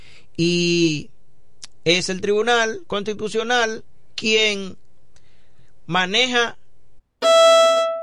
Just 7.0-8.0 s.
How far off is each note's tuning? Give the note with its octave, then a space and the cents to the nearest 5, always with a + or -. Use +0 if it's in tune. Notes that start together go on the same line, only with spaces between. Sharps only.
E5 +5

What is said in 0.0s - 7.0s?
Y es el Tribunal Constitucional quien maneja